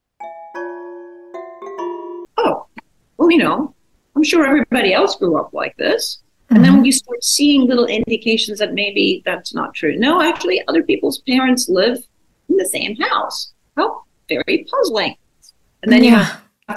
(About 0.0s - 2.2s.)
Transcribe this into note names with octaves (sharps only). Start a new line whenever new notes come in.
E5 G#5
F4 C#5 D5 A5 C#6
F#4 E5 F#5
G4 G#4 F5
E4 F4 G#4 D#5 B5 C#6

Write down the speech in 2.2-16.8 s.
oh well, you know, I'm sure everybody else grew up like this. Mm-hmm. And then when you start seeing little indications that maybe that's not true. No, actually, other people's parents live in the same house. Oh, very puzzling. And then yeah. you have